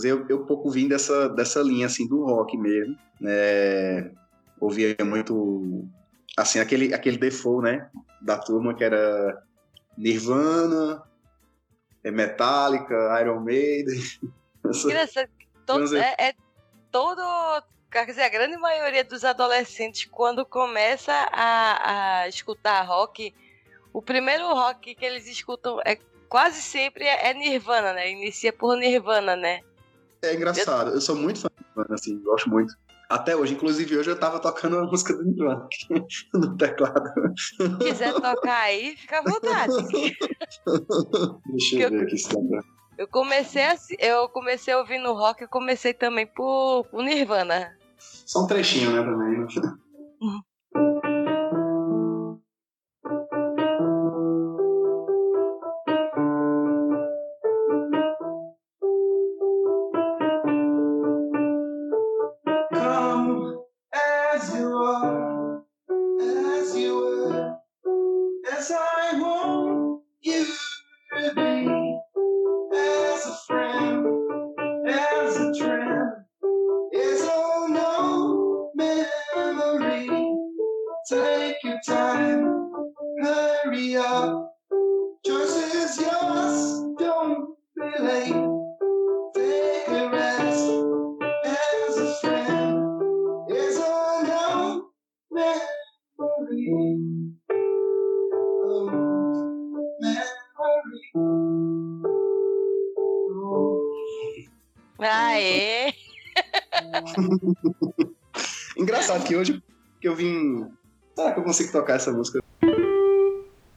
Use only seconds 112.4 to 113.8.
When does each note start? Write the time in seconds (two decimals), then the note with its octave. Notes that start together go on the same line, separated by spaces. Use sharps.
112.63 E4
112.68 D5
112.73 A4
112.78 F4
112.83 G4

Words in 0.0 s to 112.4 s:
Eu, eu pouco vim dessa, dessa linha assim do rock mesmo, né? Ouvia muito assim aquele aquele default, né, da turma que era Nirvana, é Metallica, Iron Maiden. Engraçado, que todo, é, é todo. Quer dizer, a grande maioria dos adolescentes, quando começa a, a escutar rock, o primeiro rock que eles escutam é quase sempre é, é Nirvana, né? Inicia por Nirvana, né? É engraçado, eu sou muito fã de Nirvana, assim, gosto muito. Até hoje, inclusive hoje eu tava tocando a música do Nirvana no teclado. Quiser tocar aí, fica à vontade. Deixa eu eu- ver aqui se pra- Eu comecei assim, eu comecei ouvindo rock, eu comecei também por, por Nirvana. Só um trechinho, né, também. Come consigo tocar essa música?